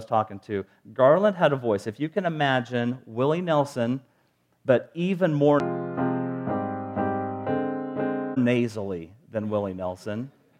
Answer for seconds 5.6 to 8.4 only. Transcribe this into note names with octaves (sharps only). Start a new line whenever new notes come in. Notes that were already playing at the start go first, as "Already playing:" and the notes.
Already playing: C3 F3 G#3 C4 F4
C3 F3 G#3 C4 F4
G#2 G3 C4 G4
G#2 G3 C4 G4
D3 G#3 C4
D3 G#3 C4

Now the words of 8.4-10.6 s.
nasally than Willie Nelson,